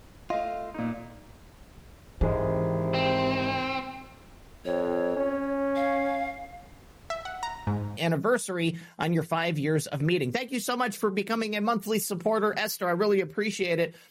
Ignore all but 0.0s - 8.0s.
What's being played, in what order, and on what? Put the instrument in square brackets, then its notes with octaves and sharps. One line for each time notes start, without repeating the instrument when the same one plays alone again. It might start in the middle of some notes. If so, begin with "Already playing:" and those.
[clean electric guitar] A3 F4 [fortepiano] D#5 F5
[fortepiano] A#2 D#4
[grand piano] G#1 G#3 [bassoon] C3 [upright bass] E3
[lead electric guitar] C4
[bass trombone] F2 [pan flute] C#5
[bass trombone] C#4
[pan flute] F5
[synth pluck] E5
F#5
A#5
G#2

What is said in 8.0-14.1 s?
anniversary on your five years of meeting. Thank you so much for becoming a monthly supporter, Esther. I really appreciate it.